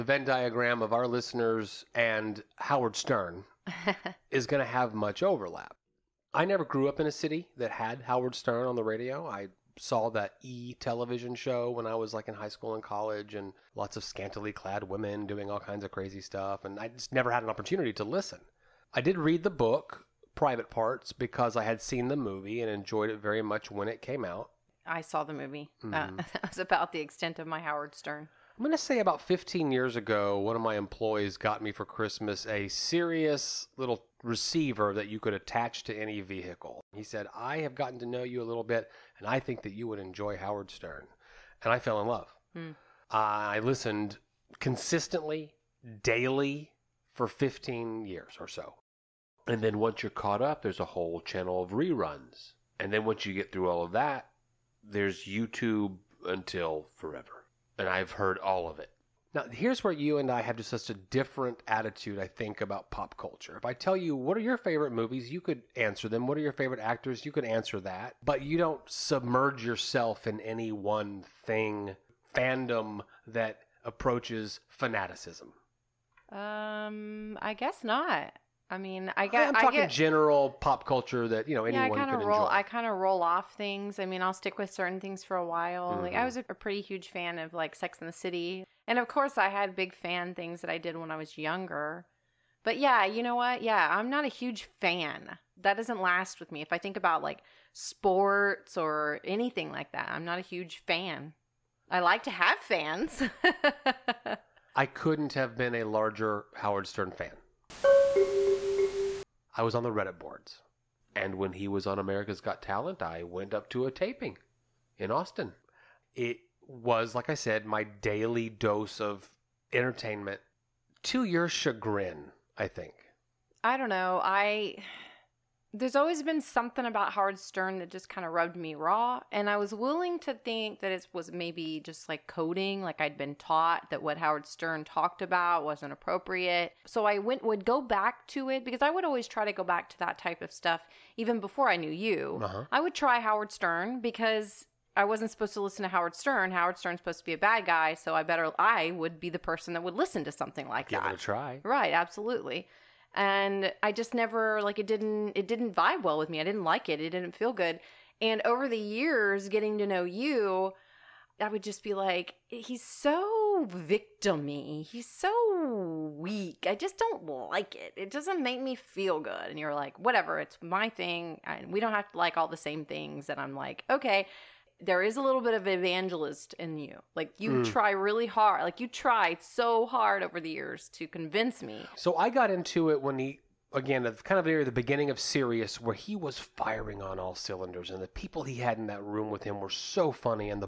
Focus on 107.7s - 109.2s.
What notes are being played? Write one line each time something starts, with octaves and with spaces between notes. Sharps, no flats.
C#5 C#6
G4
G4
G4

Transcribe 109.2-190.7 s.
I was on the Reddit boards. And when he was on America's Got Talent, I went up to a taping in Austin. It was, like I said, my daily dose of entertainment to your chagrin, I think. I don't know. I there's always been something about Howard Stern that just kind of rubbed me raw, and I was willing to think that it was maybe just like coding, like I'd been taught that what Howard Stern talked about wasn't appropriate. So I went would go back to it because I would always try to go back to that type of stuff even before I knew you. Uh-huh. I would try Howard Stern because I wasn't supposed to listen to Howard Stern. Howard Stern's supposed to be a bad guy, so I better I would be the person that would listen to something like Give that. it a try. Right, absolutely. And I just never like it didn't it didn't vibe well with me. I didn't like it. It didn't feel good. And over the years getting to know you, I would just be like, he's so victimy. He's so weak. I just don't like it. It doesn't make me feel good. And you're like, whatever, it's my thing. And we don't have to like all the same things. And I'm like, okay. There is a little bit of evangelist in you. Like you Mm. try really hard. Like you tried so hard over the years to convince me. So I got into it when he, again, kind of near the beginning of Sirius, where he was firing on all cylinders, and the people he had in that room with him were so funny, and the